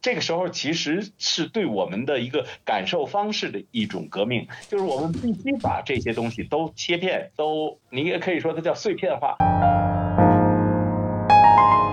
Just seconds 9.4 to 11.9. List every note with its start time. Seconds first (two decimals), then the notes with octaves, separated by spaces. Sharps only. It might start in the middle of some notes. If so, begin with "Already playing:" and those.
Already playing: G1 F2 G5 G#5
9.62 F5
10.18 G#2 F3 A#3
11.30 G#5
11.44 A#5
11.58 C6
11.71 C6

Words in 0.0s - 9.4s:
这个时候其实是对我们的一个感受方式的一种革命，就是我们必须把这些东西都切片，都你也可以说它叫碎片化。